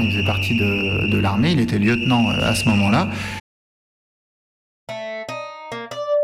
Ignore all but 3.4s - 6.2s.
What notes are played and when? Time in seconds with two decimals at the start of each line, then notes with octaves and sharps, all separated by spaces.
4.89 A3
5.29 D#4
5.72 A#3
5.91 D5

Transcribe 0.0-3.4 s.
il faisait partie de, de l'armée. Il était lieutenant euh, à ce moment-là.